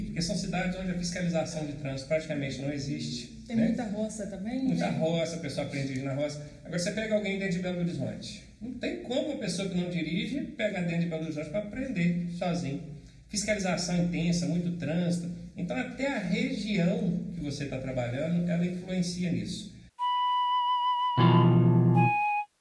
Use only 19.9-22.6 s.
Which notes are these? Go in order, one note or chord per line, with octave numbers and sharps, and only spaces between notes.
B5
B2 E3 F3
G#5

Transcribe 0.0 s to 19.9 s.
Porque são cidades onde a fiscalização de trânsito praticamente não existe. Tem né? muita roça também? Muita né? roça, a pessoa aprende a dirigir na roça. Agora você pega alguém dentro de Belo Horizonte. Não tem como a pessoa que não dirige pegar dentro de Belo Horizonte para aprender sozinho. Fiscalização intensa, muito trânsito. Então até a região que você está trabalhando, ela influencia nisso.